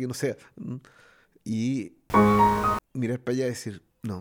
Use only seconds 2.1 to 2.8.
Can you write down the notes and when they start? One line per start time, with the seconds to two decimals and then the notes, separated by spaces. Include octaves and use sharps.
2.14 G#2 G#3 C#6
2.39 A#5
2.64 D#6